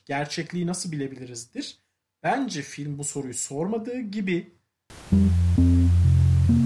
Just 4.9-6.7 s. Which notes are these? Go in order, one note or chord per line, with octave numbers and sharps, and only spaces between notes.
F2 G3
F2 C4
C3
C3 A#3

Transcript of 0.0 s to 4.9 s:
Gerçekliği nasıl bilebilirizdir? Bence film bu soruyu sormadığı gibi